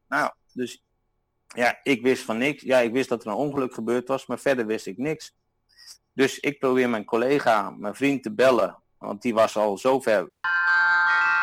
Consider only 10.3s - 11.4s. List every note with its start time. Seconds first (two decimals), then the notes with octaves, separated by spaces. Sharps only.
10.44 A5 C6 F6 G6 A6
10.67 C#6 D#6 G6
11.07 D6 F6 A#6 B6 C#7 D#7
11.21 E7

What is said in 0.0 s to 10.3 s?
Nou, dus ja, ik wist van niks. Ja, ik wist dat er een ongeluk gebeurd was, maar verder wist ik niks. Dus ik probeer mijn collega, mijn vriend te bellen want die was al zo ver.